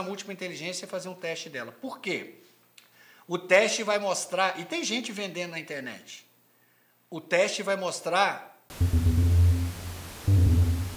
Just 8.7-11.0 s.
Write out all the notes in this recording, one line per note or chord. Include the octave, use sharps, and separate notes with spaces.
F2
E2
E2
F2
G2
F2
E2
F2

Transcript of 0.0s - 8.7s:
múltipla inteligência é fazer um teste dela. Por quê? O teste vai mostrar, e tem gente vendendo na internet o teste vai mostrar